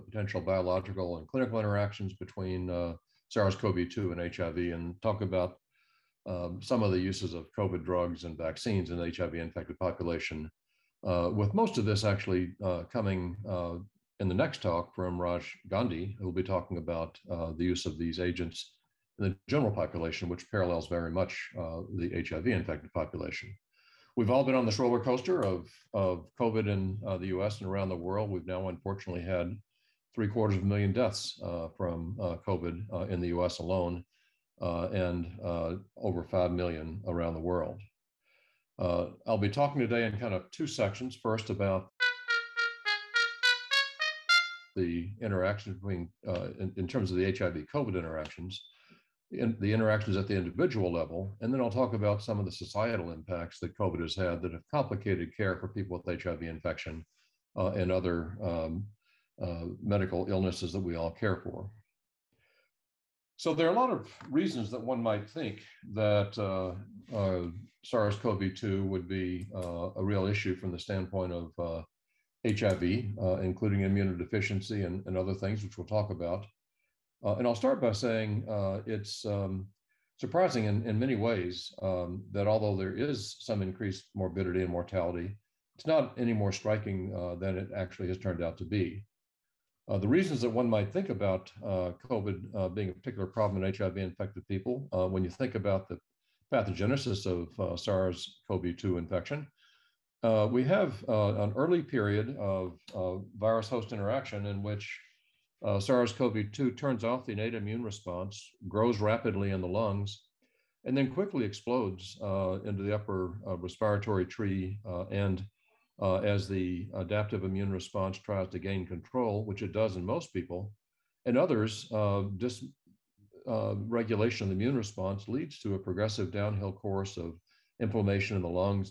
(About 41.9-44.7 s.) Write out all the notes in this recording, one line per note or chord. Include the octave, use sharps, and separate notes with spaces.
B4
A#4
A#4
G#4
A#4
B4
C#5
D#5
F5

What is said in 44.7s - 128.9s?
the interactions between, uh, in, in, terms of the HIV COVID interactions, in the interactions at the individual level, and then I'll talk about some of the societal impacts that COVID has had that have complicated care for people with HIV infection uh, and other um, uh, medical illnesses that we all care for. So there are a lot of reasons that one might think that uh, uh, SARS-CoV-2 would be uh, a real issue from the standpoint of HIV, uh, uh, including immunodeficiency and, and, other things, which we'll talk about. Uh, and I'll start by saying it's um, surprising in, in many ways um, that although there is some increased morbidity and mortality, it's not any more striking than it actually has turned out to be. Uh, the reasons that one might think about uh, COVID uh, being a particular problem in HIV infected people, uh, when you think about the pathogenesis of uh, SARS-CoV-2 infection, uh, we have an early period of virus-host interaction in which SARS-CoV-2 turns off the innate immune response, grows rapidly in the lungs, and then quickly explodes into the upper respiratory tree and uh, as the adaptive immune response tries to gain control, which it does in most people, and others, uh, dis, uh, regulation of the immune response leads to a progressive downhill course of inflammation in the lungs